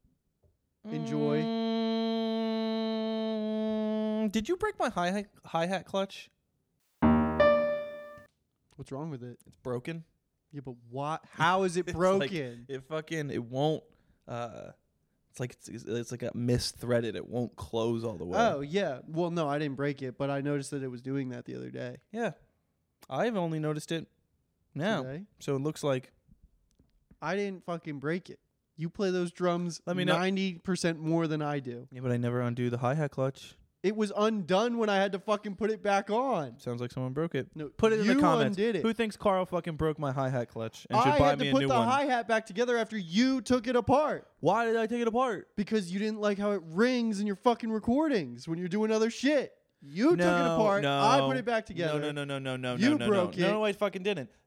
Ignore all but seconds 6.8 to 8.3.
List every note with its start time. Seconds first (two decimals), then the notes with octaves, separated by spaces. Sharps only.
7.02 D#2
7.40 D5